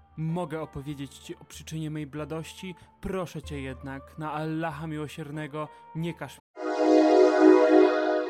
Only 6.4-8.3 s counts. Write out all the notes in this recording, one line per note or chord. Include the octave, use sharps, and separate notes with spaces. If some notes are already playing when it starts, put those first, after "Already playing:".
D#4 F#4 G#4 B4 D#5 F5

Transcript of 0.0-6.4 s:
Mogę opowiedzieć ci o przyczynie mej bladości, proszę cię jednak, na Allaha miłosiernego, nie każ